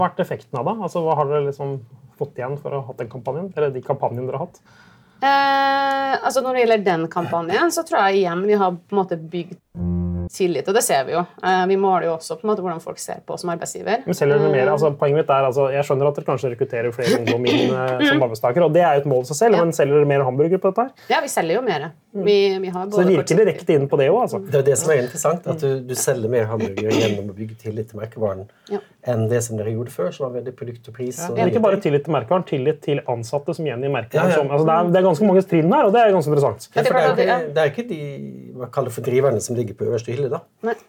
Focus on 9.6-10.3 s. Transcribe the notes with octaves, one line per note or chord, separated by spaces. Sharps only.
F2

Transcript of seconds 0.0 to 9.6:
vært effekten av det? Altså, hva har dere liksom fått igjen for å ha hatt den kampanjen? Eller de kampanjene dere har hatt? Eh, altså Når det gjelder den kampanjen, så tror jeg igjen vi har på en måte bygd